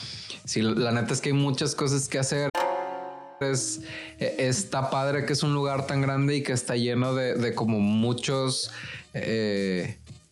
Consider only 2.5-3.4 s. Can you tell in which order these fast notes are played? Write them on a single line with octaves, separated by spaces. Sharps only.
F3 F#3 C#3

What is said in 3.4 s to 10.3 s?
Es, está padre que es un lugar tan grande y que está lleno de, como muchos eh,